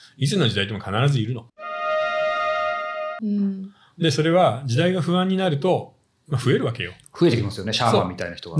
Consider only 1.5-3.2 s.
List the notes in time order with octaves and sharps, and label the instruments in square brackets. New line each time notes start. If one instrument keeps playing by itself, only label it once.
[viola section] D#5 F5